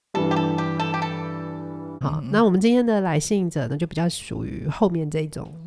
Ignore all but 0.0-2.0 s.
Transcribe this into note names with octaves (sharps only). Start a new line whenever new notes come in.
G2 E3 G3 A4
G4
A4
G4
A4
G4
A4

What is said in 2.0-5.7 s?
哈、嗯嗯，那我们今天的来信者呢，就比较属于后面这一种